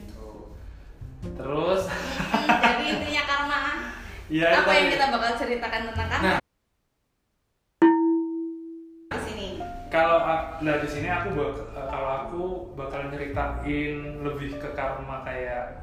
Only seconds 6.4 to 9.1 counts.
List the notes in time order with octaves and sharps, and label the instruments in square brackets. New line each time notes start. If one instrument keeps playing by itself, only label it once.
[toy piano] E4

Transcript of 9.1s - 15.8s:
di sini? kalau ak- nah di sini aku bak- eh, kalau aku bakal nyeritain lebih ke karma kayak